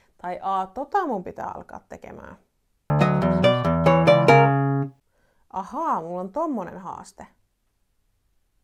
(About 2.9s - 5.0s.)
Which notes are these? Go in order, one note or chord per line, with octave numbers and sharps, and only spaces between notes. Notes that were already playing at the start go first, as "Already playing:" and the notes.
Already playing: D2
F#3 D#5
E2
B2 D5
E2
E3 C#5
C#2 D5
C#3 A#4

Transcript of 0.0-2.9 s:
Tai a, tota mun pitää alkaa tekemään.